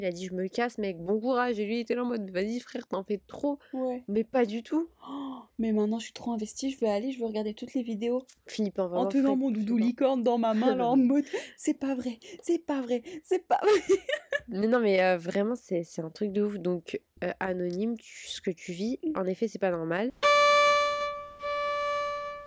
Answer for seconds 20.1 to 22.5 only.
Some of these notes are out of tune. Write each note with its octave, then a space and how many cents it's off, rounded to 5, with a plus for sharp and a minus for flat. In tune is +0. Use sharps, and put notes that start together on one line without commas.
D5 -15
D5 -20